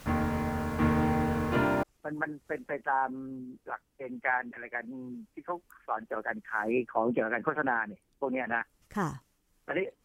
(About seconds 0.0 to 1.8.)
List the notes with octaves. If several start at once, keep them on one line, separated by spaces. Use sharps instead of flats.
F1 D#2 D#3
F1 D#2 D#3
C3 G3 A#3 D4 F4